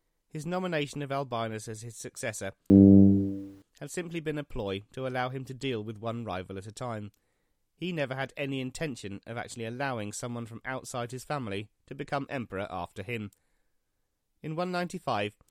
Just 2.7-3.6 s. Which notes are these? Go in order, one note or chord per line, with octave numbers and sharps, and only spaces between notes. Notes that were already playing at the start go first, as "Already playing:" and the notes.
Already playing: G2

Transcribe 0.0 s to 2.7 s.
His nomination of Albinus as his successor